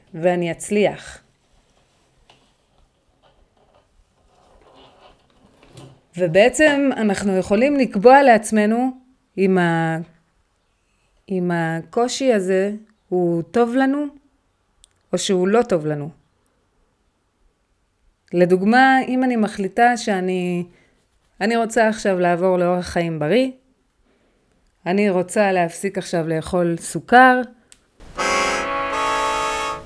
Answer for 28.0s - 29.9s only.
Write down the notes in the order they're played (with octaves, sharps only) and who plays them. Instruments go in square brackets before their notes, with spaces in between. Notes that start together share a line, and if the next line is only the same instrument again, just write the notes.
[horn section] D#3 E3 C#4 [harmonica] F#3 G#3 C4
[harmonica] A4 C#5 D#5